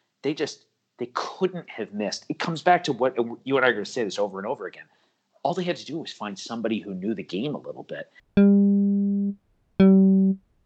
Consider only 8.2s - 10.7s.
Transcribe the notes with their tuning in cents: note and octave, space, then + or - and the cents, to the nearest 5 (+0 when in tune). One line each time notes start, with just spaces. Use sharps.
G3 +35
G3 -35